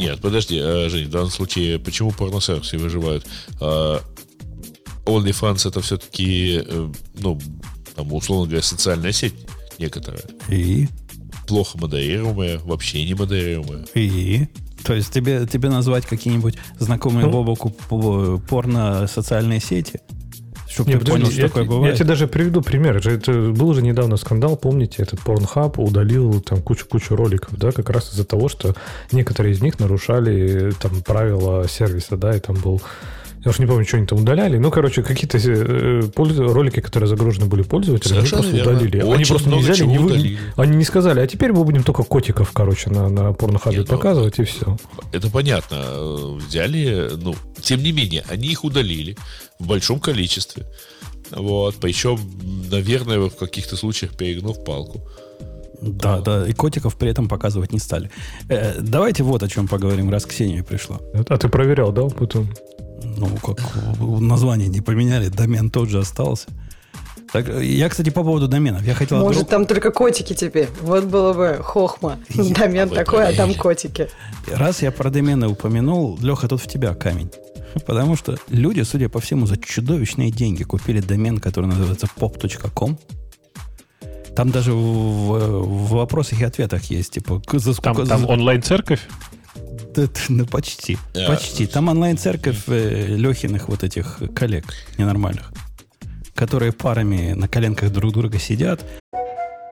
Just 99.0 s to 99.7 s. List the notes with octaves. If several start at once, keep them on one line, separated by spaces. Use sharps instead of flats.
B4 F#5
F5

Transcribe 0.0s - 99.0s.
Нет, подожди, э, Жень, в данном случае, почему порносервисы выживают? Э, OnlyFans это все-таки, ну, там, условно говоря, социальная сеть некоторая. И? Плохо модерируемая, вообще не модерируемая. И? То есть тебе, тебе назвать какие-нибудь знакомые Ну. Бобоку по- порно-социальные сети? Чтобы Не, ты понял, подожди, что я, такое я бывает? тебе даже приведу пример. Это, это был же недавно скандал, помните, этот Pornhub удалил там кучу-кучу роликов, да, как раз из-за того, что некоторые из них нарушали там правила сервиса, да, и там был я уж не помню, что они там удаляли. Ну, короче, какие-то э, польз- ролики, которые загружены были пользователям, они просто верно. удалили. они Очень просто не взяли, не вы-. Они не сказали, а теперь мы будем только котиков, короче, на, на порнохабе ну, показывать, и все. Это понятно. Взяли, ну, тем не менее, они их удалили в большом количестве. Вот, причем, наверное, в каких-то случаях перегнув палку. Да, да, и котиков при этом показывать не стали. Э, давайте вот о чем поговорим, раз Ксения пришла. А ты проверял, да, потом? Ну, как название не поменяли, домен тот же остался. Так, я, кстати, по поводу доменов. Я хотел... Может, вдруг- там только котики теперь. Вот было бы хохма. Домен Вы такой, а там котики. Раз я про домены упомянул, Леха, тут в тебя камень. Потому что люди, судя по всему, за чудовищные деньги купили домен, который называется pop.com. Там даже в, в- вопросах и ответах есть, типа, за Там, сколько... там за- онлайн-церковь? Ну, почти. Почти. Там онлайн-церковь э, Лехиных вот этих коллег ненормальных, которые парами на коленках друг друга сидят,